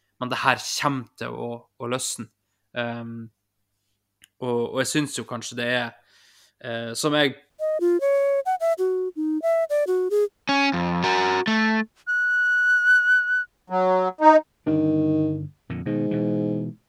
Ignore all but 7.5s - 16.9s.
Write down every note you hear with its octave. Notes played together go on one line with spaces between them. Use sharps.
D#5
F4
C#5
F#5
E5
F#4
D#4
E5
D5
F#4
G#4
C#4
F2
F#4 A#4
A3
F#6
F#3
D#4
G1 D#3 D4
F2 A#2 D3
G#2 B2 D#3
B2 E3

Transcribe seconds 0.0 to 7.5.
men det her kommer til å, å løsne. Um, og, og, jeg syns jo kanskje det er uh, som jeg